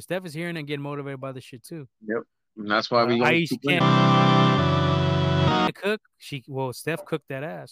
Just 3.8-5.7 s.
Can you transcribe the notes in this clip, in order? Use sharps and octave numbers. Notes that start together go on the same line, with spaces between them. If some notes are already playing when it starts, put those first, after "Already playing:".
Already playing: C3 E3 G3 D4
F#2 C#3 E3
F#3 A#3 D#4